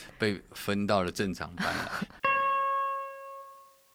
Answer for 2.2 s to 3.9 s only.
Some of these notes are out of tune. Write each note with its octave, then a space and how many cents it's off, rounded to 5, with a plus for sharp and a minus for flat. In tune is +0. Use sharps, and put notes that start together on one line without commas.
C#5 -25